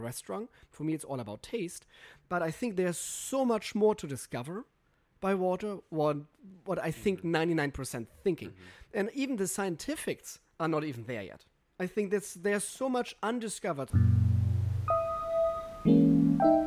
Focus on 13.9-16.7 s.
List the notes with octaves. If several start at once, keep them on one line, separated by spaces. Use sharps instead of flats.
F#2 A#2
E5 D#6
E3 G#3 A#3 C#4
D#4 E5 G5